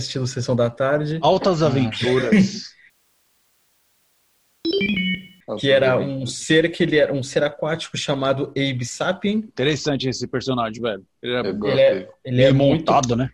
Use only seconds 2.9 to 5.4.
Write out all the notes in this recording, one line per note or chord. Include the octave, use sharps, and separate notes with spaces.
E4
G4
G3
G#3
F#3